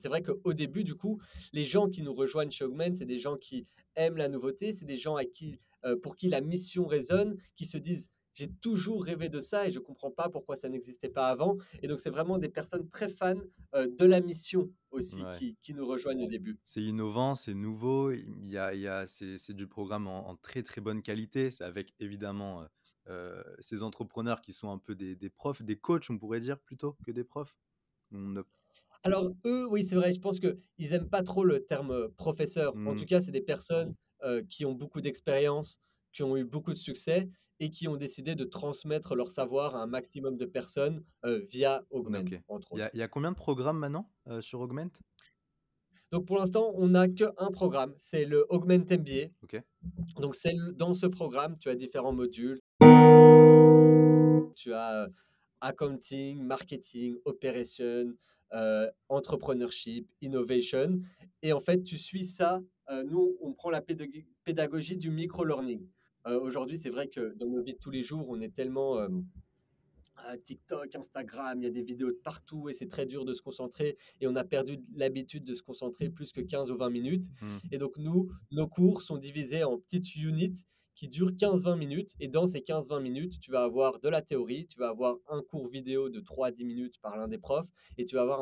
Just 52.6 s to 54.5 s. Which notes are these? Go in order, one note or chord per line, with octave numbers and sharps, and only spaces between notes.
D#3 B3 A#4